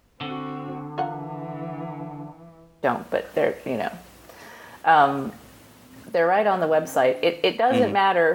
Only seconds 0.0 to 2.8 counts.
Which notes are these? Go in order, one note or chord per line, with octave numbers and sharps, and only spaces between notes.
D3 C4 F#4
E3 F4 A#4 F#5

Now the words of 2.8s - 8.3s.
don't, but they're you know. Um, they're right on the website. It, it doesn't matter